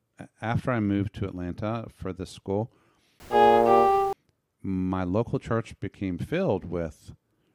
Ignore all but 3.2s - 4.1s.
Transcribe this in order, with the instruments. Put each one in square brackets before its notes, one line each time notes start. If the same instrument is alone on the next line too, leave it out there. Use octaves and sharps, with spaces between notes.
[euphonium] A#2 [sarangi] G#4
[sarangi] G4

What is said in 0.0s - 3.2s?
after I moved to Atlanta for this school,